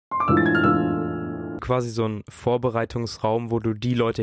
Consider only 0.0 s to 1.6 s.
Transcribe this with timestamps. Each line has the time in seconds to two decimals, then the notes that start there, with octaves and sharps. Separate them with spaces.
0.11 C6
0.20 D6
0.28 A2 E3 G#3 D4 F4 E6
0.37 A6
0.46 G#6
0.55 F6
0.64 A2 E3 G#3 D4 F4 E6